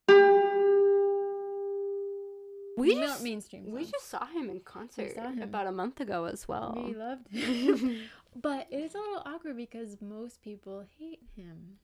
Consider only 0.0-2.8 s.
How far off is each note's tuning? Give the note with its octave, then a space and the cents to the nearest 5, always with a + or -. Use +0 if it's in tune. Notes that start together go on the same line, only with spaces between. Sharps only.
G4 +30